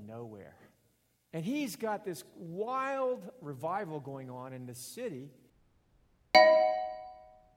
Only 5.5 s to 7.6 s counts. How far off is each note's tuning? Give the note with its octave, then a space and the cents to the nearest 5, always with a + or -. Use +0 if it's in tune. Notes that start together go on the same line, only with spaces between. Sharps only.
D#5 +15 F#5 +0 B5 +0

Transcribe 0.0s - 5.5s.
nowhere. And he's got this wild revival going on in the city,